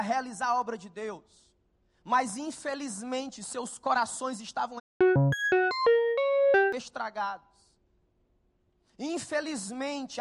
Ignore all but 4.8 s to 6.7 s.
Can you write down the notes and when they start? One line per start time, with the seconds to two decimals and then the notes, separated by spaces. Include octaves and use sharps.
5.01 F#4
5.16 C#3
5.32 G#6
5.52 F#4
5.71 C6
5.86 A#4
6.17 C#5
6.54 G4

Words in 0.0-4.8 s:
realizar a obra de Deus. Mas infelizmente seus corações estavam